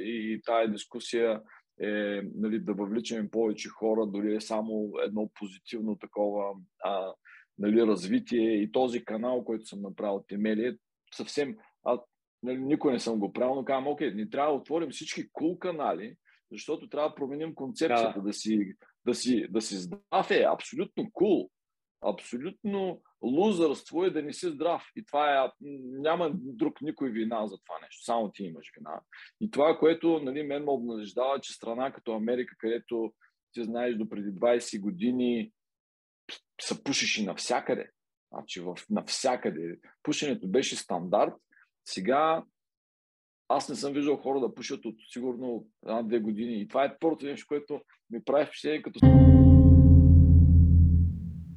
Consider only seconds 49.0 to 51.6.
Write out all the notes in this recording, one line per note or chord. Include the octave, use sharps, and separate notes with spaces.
F1 E2 C#3 C4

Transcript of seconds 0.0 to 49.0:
И тая дискусия е нали, да въвличаме повече хора, дори е само едно позитивно такова а, нали, развитие. И този канал, който съм направил Темели, е съвсем, а, нали, никой не съм го правил, но казвам, окей, ни трябва да отворим всички кул cool канали, защото трябва да променим концепцията, да, да си, да си, да си здрав е абсолютно кул. Cool. Абсолютно лузърство е да не си здрав. И това е, няма друг никой вина за това нещо. Само ти имаш вина. И това, което нали, мен ме обнадеждава, че страна като Америка, където ти знаеш до преди 20 години се пушеше навсякъде. Значи в, навсякъде. Пушенето беше стандарт. Сега аз не съм виждал хора да пушат от сигурно една-две години. И това е първото нещо, което ми прави впечатление, като